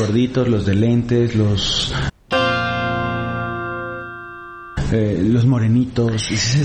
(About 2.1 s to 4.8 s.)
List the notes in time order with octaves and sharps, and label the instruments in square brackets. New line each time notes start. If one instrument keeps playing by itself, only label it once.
[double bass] F1 A#2 [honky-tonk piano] C4 [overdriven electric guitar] F4 [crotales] D6 F6 G6